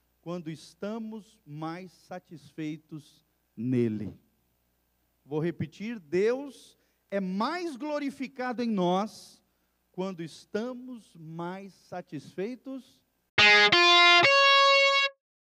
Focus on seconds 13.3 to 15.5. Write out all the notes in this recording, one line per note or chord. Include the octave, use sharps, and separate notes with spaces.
G#3
F4
C#5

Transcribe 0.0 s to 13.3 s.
quando estamos mais satisfeitos nele. Vou repetir: Deus é mais glorificado em nós quando estamos mais satisfeitos